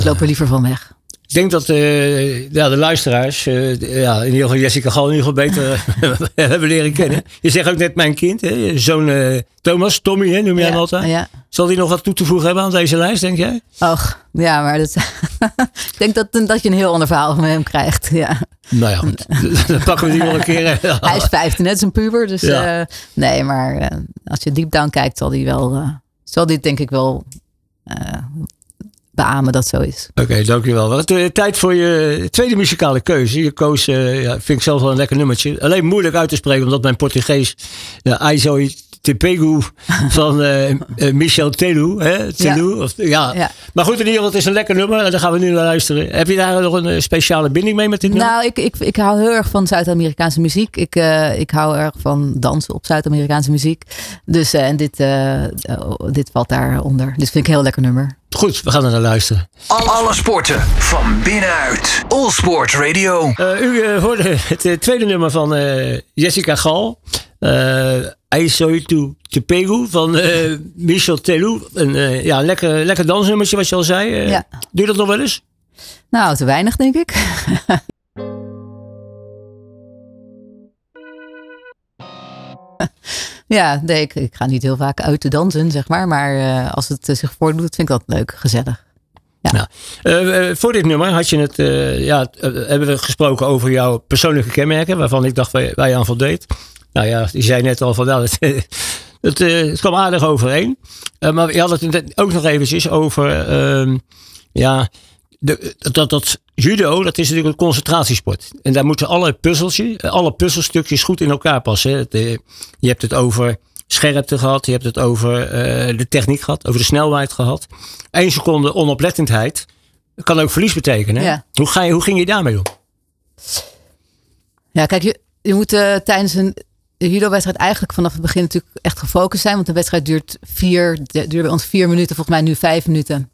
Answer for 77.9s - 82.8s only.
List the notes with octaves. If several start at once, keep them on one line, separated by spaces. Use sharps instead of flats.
G#2 G#3 B3 G#4 C5 D5
D#4 B4
C2 F3 F#3 D#5